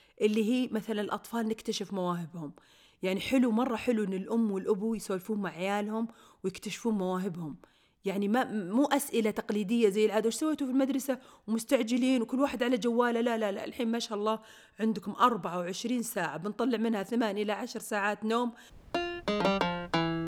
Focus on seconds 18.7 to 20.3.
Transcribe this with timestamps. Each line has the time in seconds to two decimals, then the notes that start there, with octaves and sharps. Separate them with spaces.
18.94 F4
19.28 G#3
19.40 F3
19.45 G3
19.61 F3
19.94 E3